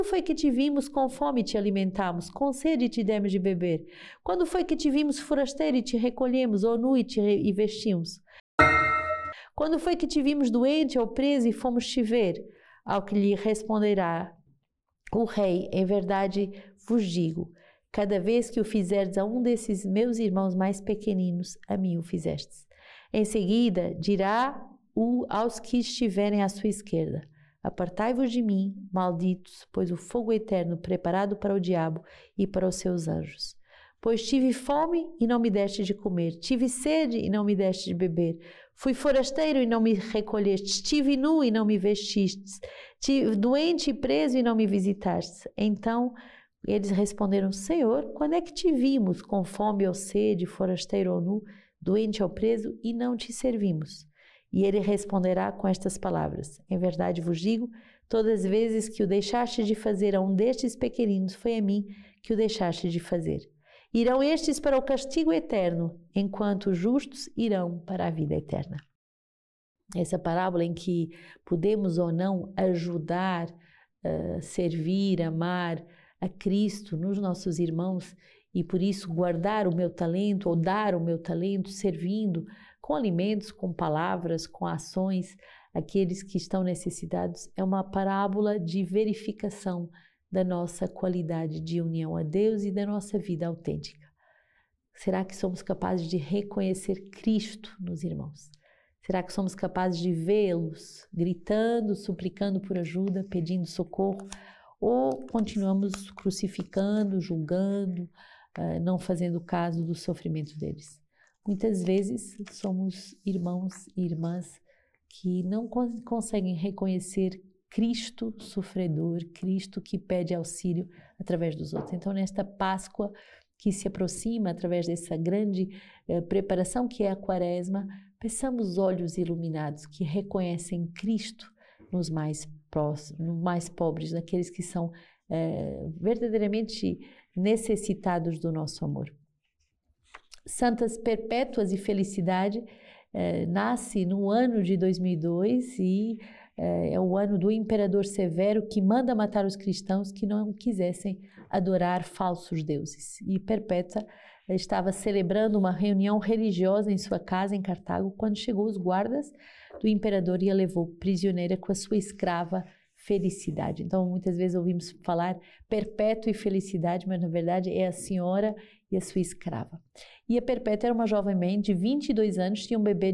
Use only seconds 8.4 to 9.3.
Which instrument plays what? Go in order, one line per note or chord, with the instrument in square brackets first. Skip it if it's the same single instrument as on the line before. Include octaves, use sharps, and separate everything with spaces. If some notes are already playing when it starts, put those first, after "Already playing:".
[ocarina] D#5 [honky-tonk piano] E6 A#6 C7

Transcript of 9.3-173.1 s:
Quando foi que te vimos doente ou preso e fomos te ver? Ao que lhe responderá o rei: Em verdade vos digo, cada vez que o fizerdes a um desses meus irmãos mais pequeninos, a mim o fizestes. Em seguida dirá o aos que estiverem à sua esquerda: Apartai-vos de mim, malditos, pois o fogo eterno preparado para o diabo e para os seus anjos. Pois tive fome e não me deste de comer, tive sede e não me deste de beber, fui forasteiro e não me recolheste, estive nu e não me vestistes, tive doente e preso e não me visitastes. Então eles responderam: Senhor, quando é que te vimos com fome ou sede, forasteiro ou nu, doente ou preso e não te servimos? E ele responderá com estas palavras: Em verdade vos digo, todas as vezes que o deixaste de fazer a um destes pequeninos, foi a mim que o deixaste de fazer. Irão estes para o castigo eterno, enquanto os justos irão para a vida eterna. Essa parábola em que podemos ou não ajudar, uh, servir, amar a Cristo nos nossos irmãos e por isso guardar o meu talento ou dar o meu talento servindo com alimentos, com palavras, com ações aqueles que estão necessitados é uma parábola de verificação da nossa qualidade de união a Deus e da nossa vida autêntica. Será que somos capazes de reconhecer Cristo nos irmãos? Será que somos capazes de vê-los gritando, suplicando por ajuda, pedindo socorro? Ou continuamos crucificando, julgando, uh, não fazendo caso do sofrimento deles? Muitas vezes somos irmãos e irmãs que não conseguem reconhecer Cristo sofredor, Cristo que pede auxílio através dos outros. Então, nesta Páscoa que se aproxima, através dessa grande eh, preparação que é a Quaresma, peçamos olhos iluminados que reconhecem Cristo nos mais próximos, nos mais pobres, naqueles que são eh, verdadeiramente necessitados do nosso amor. Santas Perpétuas e Felicidade eh, nasce no ano de 2002 e é, é o ano do imperador Severo que manda matar os cristãos que não quisessem adorar falsos deuses. E Perpétua estava celebrando uma reunião religiosa em sua casa em Cartago quando chegou os guardas do imperador e a levou prisioneira com a sua escrava Felicidade. Então, muitas vezes ouvimos falar perpétua e felicidade, mas na verdade é a senhora e a sua escrava. E a Perpétua era uma jovem mãe de 22 anos, tinha um bebê